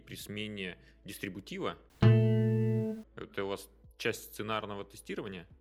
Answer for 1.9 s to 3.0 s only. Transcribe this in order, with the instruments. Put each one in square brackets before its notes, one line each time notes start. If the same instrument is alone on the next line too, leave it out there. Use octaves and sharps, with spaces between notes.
[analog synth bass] A#2 [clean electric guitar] A3